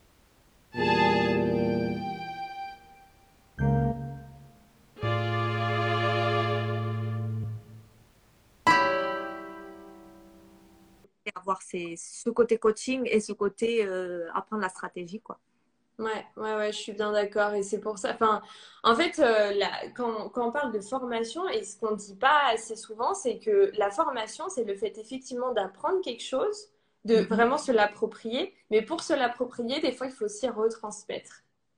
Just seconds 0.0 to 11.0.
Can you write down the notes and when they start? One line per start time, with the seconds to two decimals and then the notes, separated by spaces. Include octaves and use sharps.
0.76 E2 A#2 G3 G#4 A5
1.41 G5
3.59 C#2 C#3 A#3 G6
5.03 A2 F4 G#4 D5
8.67 F#3 G3 E4 G4 B5